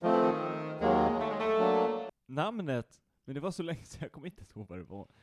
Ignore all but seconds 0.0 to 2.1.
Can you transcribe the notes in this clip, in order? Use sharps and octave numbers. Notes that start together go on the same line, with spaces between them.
D#3 F3 A3 C4
E3
D#3
D#2 D#3 F#3 G#3 A#3
A3
G#3
A3
F#3 A#3 D4